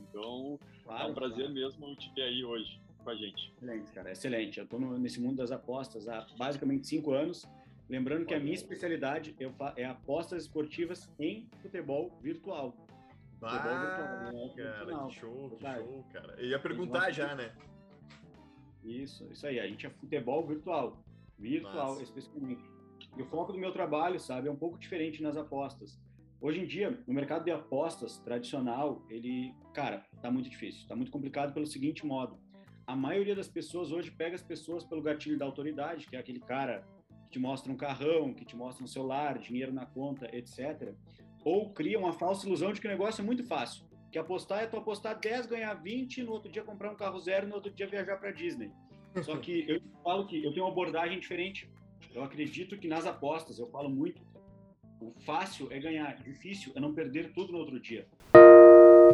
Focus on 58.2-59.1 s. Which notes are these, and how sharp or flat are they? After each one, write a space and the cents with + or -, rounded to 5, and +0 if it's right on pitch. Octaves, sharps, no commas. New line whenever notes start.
F4 +0 A#4 +0 D#5 +0